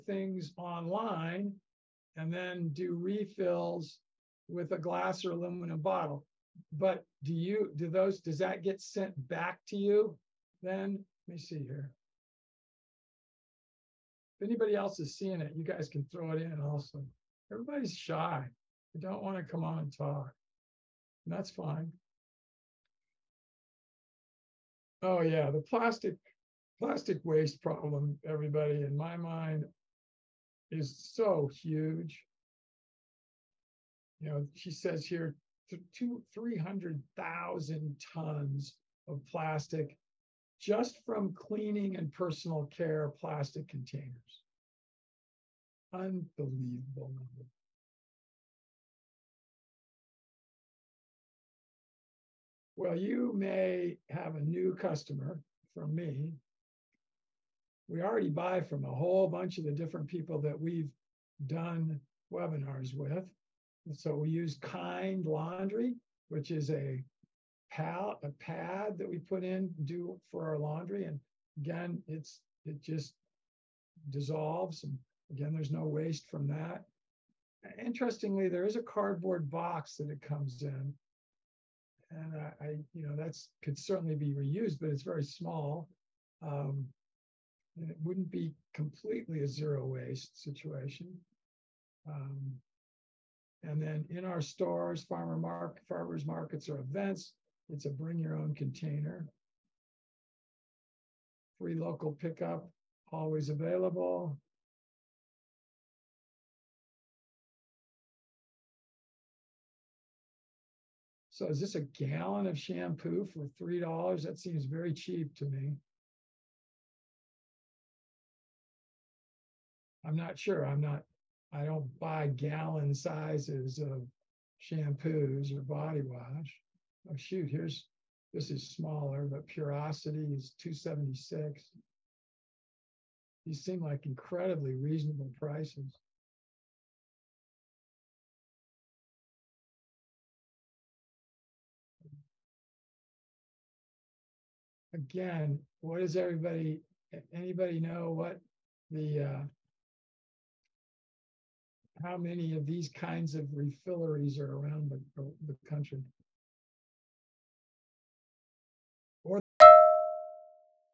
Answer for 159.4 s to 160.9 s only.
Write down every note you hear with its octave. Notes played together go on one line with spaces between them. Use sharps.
D#5 F5 E6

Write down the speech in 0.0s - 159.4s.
things online and then do refills with a glass or aluminum bottle but do you do those does that get sent back to you then? Let me see here. If anybody else is seeing it you guys can throw it in also. Everybody's shy. They don't want to come on and talk. And that's fine. Oh yeah the plastic plastic waste problem everybody in my mind is so huge. You know she says here two, 300,000 tons of plastic just from cleaning and personal care plastic containers. Unbelievable number. Well, you may have a new customer from me. We already buy from a whole bunch of the different people that we've done webinars with. So we use Kind Laundry, which is a pal a pad that we put in do for our laundry. And again, it's it just dissolves. And again, there's no waste from that. Interestingly, there is a cardboard box that it comes in. And I, I you know, that's could certainly be reused, but it's very small. Um, and it wouldn't be completely a zero waste situation. Um, and then in our stores, farmer market, farmers markets or events, it's a bring your own container. Free local pickup, always available. So is this a gallon of shampoo for $3? That seems very cheap to me. I'm not sure. I'm not I don't buy gallon sizes of shampoos or body wash. Oh shoot, here's this is smaller, but Purosity is 276. These seem like incredibly reasonable prices. Again, what does everybody, anybody know what the uh, how many of these kinds of refilleries are around the, the country or